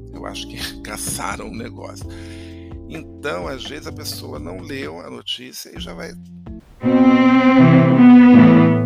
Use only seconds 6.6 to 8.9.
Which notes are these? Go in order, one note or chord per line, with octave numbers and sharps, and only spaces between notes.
B2 C4
C3 E3
B3
A2 E3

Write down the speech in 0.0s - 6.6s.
Eu acho que caçaram o negócio. Então, às vezes a pessoa não leu a notícia e já vai